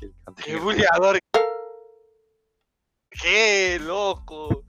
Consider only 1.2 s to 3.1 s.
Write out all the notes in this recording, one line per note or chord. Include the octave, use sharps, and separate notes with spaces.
A4 A#4 F5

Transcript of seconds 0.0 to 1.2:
él canta. ¡Qué buleador!